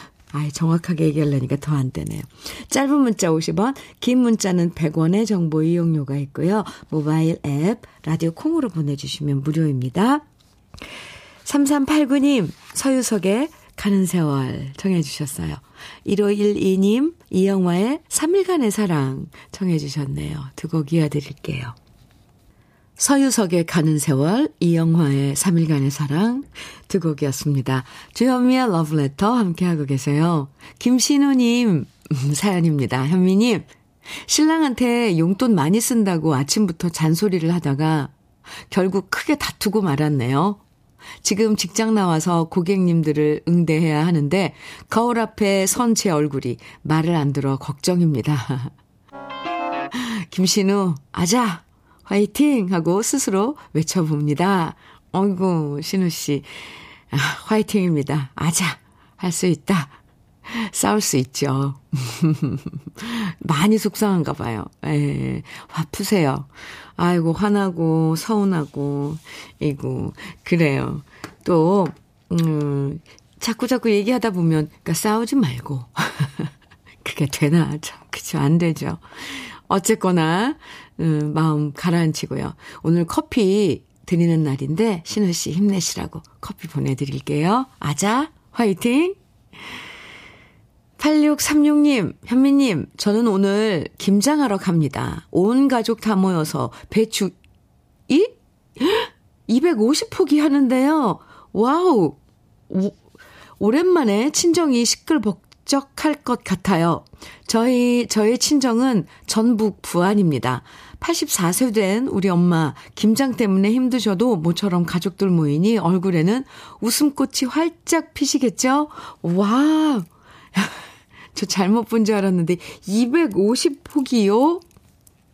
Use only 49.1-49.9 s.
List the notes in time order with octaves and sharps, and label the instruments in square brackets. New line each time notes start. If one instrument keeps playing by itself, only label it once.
[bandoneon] C3 G3 C#4
[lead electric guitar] C5
[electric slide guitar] E4 F5 [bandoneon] G#5 C6 D6
[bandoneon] C4 D4
[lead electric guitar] C#3